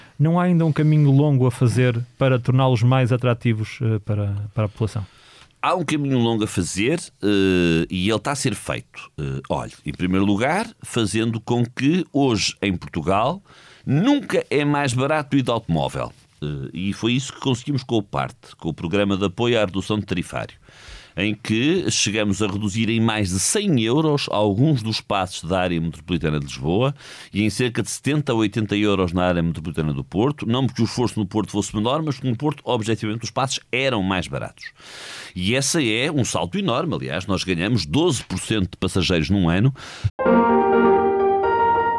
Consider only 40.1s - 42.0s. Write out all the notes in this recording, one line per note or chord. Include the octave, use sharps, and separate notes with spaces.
C5
A#3 A#4
G4
G4
A#3 A#4
G4
G4
G4 G5
A#4 A#5
A#4 A#5
A#4 A#5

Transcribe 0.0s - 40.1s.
não há ainda um caminho longo a fazer para torná-los mais atrativos uh, para, para a população? há um caminho longo a fazer uh, e ele está a ser feito. Uh, olha, em primeiro lugar, fazendo com que hoje em Portugal nunca é mais barato ir de automóvel. Uh, e foi isso que conseguimos com o PARTE, com o Programa de Apoio à Redução de Tarifário em que chegamos a reduzir em mais de 100 euros alguns dos passos da área metropolitana de Lisboa e em cerca de 70 a 80 euros na área metropolitana do Porto, não porque o esforço no Porto fosse menor, mas porque no Porto, objetivamente, os passos eram mais baratos. E essa é um salto enorme, aliás, nós ganhamos 12% de passageiros num ano,